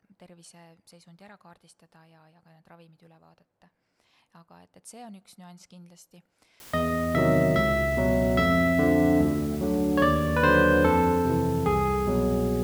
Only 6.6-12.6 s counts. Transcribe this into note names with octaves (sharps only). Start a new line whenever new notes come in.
E2 D#5
C3 D#3 F#3 E5
C#2 E5
B2 F#3
F2 E5
D3 F3
D2
D3 F#3
C#5
D#2 D5
B4
D3 F#3 C5
F2 A4
C3 E3
C2 G#4
B2 F#3